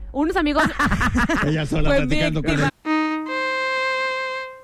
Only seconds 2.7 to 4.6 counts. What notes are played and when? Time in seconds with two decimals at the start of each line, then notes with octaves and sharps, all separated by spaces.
2.86 D#4
3.28 C5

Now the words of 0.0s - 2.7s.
Unos amigos. Ella sola Fue platicando con víctima.